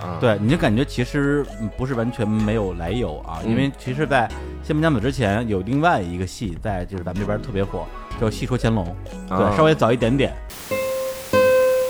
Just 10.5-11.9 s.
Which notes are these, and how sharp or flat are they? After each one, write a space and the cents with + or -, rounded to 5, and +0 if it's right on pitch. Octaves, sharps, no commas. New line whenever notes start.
C5 +10
C5 -25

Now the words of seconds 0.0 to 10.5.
对，你就感觉其实不是完全没有来由啊，因为其实，在《新白娘子》之前有另外一个戏，在就是咱们这边特别火。叫《戏说乾隆，对，稍微早一点点，